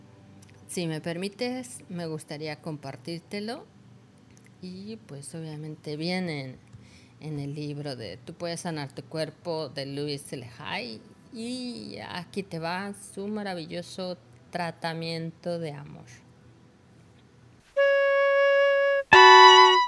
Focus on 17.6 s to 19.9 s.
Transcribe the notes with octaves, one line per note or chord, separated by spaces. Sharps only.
C#5
F#4 A5 B5